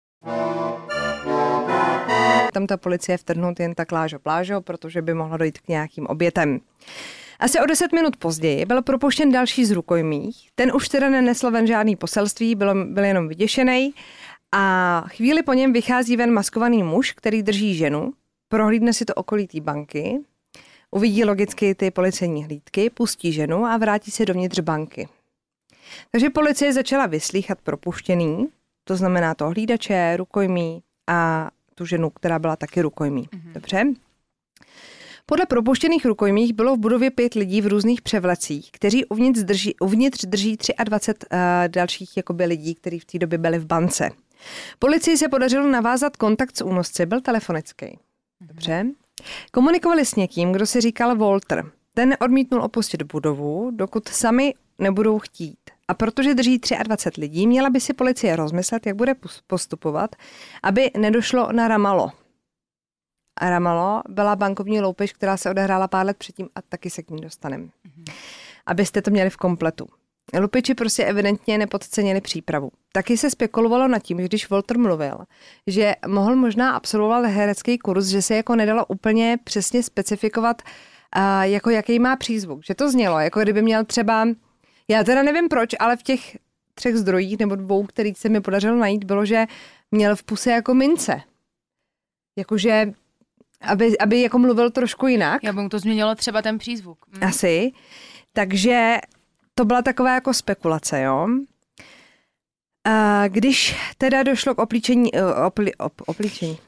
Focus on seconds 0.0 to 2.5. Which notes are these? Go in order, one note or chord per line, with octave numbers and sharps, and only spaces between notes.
A#2 E3
D2 D5 F6
B2 D3
B2 E3 F#3 C4 F4 B4
A#2 A3 B3 A#5 B5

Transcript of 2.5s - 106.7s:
tam ta policie vtrhnout jen tak lážo plážo, protože by mohlo dojít k nějakým obětem. Asi o deset minut později byl propuštěn další z rukojmích. Ten už teda nenesl ven žádný poselství, byl, byl jenom vyděšený. A chvíli po něm vychází ven maskovaný muž, který drží ženu, prohlídne si to okolí té banky, uvidí logicky ty policejní hlídky, pustí ženu a vrátí se dovnitř banky. Takže policie začala vyslýchat propuštěný, To znamená to hlídače, rukojmí a tu ženu, která byla taky rukojmí. Mm-hmm. Dobře? Podle propuštěných rukojmích bylo v budově pět lidí v různých převlecích, kteří uvnitř drží, uvnitř drží 23 uh, dalších jakoby, lidí, kteří v té době byli v bance. Policii se podařilo navázat kontakt s únosci, byl telefonický. Dobře. Komunikovali s někým, kdo si říkal Walter. Ten odmítnul opustit budovu, dokud sami nebudou chtít. A protože drží 23 lidí, měla by si policie rozmyslet, jak bude postupovat, aby nedošlo na Ramalo. Ramalo byla bankovní loupež, která se odehrála pár let předtím a taky se k ní dostaneme. Mm-hmm. Abyste to měli v kompletu. Lupiči prostě evidentně nepodcenili přípravu. Taky se spekulovalo nad tím, že když Walter mluvil, že mohl možná absolvovat herecký kurz, že se jako nedalo úplně přesně specifikovat, uh, jako jaký má přízvuk. Že to znělo, jako kdyby měl třeba, já teda nevím proč, ale v těch třech zdrojích nebo dvou, kterých se mi podařilo najít, bylo, že měl v puse jako mince. Jakože, aby, aby jako mluvil trošku jinak. Já bych to změnilo třeba ten přízvuk. Mm. Asi. Takže to byla taková jako spekulace, jo. A když teda došlo k oplíčení, eh, opli, op, oplíčení,